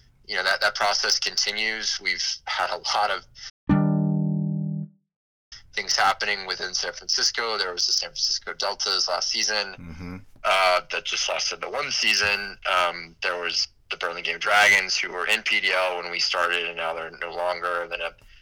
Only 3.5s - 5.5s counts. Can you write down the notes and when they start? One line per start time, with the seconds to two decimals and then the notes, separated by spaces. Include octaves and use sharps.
3.69 D#3 G3 D4